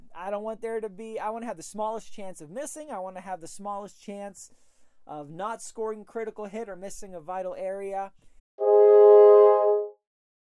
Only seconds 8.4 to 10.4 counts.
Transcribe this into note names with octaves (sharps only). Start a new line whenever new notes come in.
G#4 C5 D#5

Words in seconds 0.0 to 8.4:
I don't want there to be, I want to have the smallest chance of missing. I want to have the smallest chance of not scoring critical hit or missing a vital area.